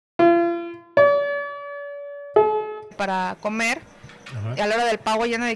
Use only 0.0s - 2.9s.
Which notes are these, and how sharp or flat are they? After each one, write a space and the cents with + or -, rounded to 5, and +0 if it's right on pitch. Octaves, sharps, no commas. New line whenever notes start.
F4 -40
D5 -45
A4 -45